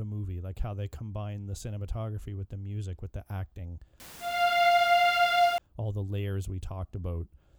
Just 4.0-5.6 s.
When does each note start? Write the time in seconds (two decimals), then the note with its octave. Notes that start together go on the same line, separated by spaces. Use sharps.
4.19 F5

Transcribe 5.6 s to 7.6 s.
all the layers we talked about.